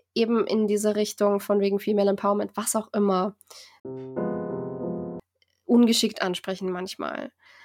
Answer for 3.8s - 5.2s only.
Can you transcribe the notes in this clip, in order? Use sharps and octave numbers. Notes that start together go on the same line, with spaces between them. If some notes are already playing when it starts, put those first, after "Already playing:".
C3
F3 G#3 B3
C3
F3 G#3 B3